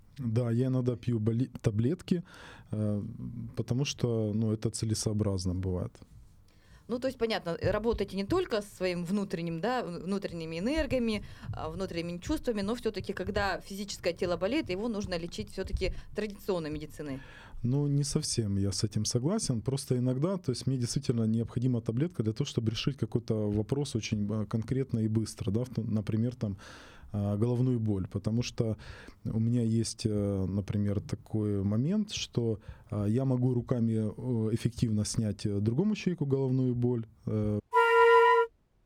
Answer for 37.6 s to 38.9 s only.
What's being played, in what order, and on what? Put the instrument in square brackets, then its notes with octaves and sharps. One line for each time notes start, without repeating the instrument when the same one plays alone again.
[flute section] A#4 B5